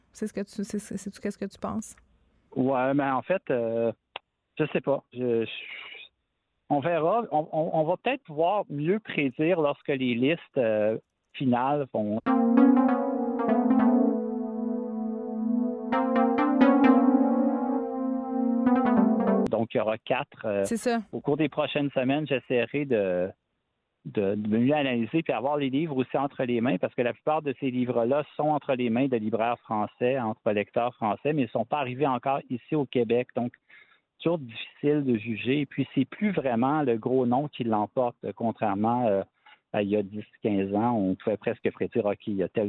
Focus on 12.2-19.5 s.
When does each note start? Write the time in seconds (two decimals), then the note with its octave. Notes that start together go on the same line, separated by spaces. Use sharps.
12.26 A#3 C4
12.57 B3 C#4
12.77 C4
12.88 B3 C#4
13.39 A#3
13.48 A3 B3
13.70 C4
13.79 A3 B3
15.92 A#3 C4
16.16 A#3 C4
16.38 C4 D4
16.61 B3 C#4
16.84 A#3 C4
18.66 B3
18.76 C4
18.85 A3 B3
18.97 G3 A3
19.20 A#3
19.27 G3 A3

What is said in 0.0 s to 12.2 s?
C'est ce que tu c'est, qu'est-ce que tu penses? Ouais, mais en fait, euh, je sais pas. on verra. On, va peut-être pouvoir mieux prédire lorsque les listes euh, finales vont.